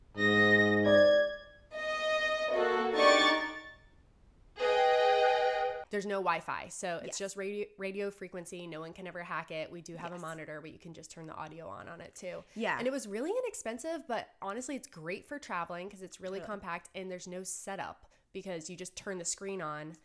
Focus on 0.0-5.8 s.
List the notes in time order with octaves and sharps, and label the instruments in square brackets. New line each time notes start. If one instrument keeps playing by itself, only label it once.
[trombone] G#2 [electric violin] D#5 A#6
[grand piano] D5 [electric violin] G#6
[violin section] D#5
A#3 F#4 A4
D4 D#4 G4 D5 C#6 A6
[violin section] G#4 D#5 G5 [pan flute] B4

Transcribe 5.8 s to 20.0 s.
There's no Wi-Fi, so it's Yes. just radio radio frequency. No one can ever hack it. We do have a monitor, but you can just turn the audio on on it too. Yeah. and it was really inexpensive, but honestly, it's great for traveling because it's really compact and there's no setup because you just turn the screen on.